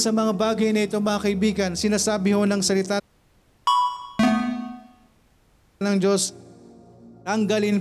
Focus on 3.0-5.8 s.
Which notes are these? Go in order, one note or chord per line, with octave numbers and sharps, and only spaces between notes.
B5 C#6
A3 B3